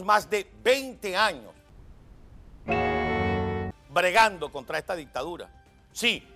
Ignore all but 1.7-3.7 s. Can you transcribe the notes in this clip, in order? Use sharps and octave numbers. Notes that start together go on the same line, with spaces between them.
A1 D#2 F#4 G#4 F5 E7
F#2 A4